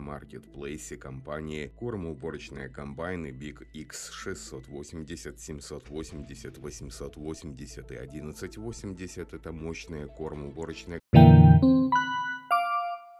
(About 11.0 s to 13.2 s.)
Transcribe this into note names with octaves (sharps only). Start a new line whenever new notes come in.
F2 A#2 D3 E3 A#3 G5
C4
B5 F#6
F5 D6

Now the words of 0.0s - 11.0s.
маркетплейсе компании кормоуборочные комбайны Big X 680, 780, 880 и 1180 это мощные кормоуборочные